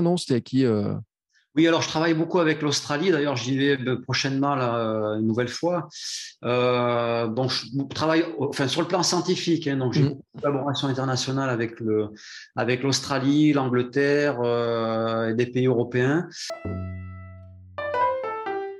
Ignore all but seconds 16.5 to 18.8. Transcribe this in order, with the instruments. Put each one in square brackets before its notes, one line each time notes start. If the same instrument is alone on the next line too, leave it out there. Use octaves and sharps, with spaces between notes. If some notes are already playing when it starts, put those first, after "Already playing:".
Already playing: [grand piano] E5
[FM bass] F#2
[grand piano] D5
B4
C5
A4
G4